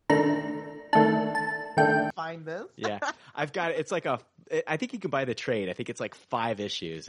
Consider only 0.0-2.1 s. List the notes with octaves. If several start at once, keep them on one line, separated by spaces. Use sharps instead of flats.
D#3 A3 D4 A#5
D#3 A3 D4 A5
A5
D#3 A3 D4 G5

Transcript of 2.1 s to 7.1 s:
find this. yeah, I've got it's like a. I think you can buy the trade. I think it's like five issues.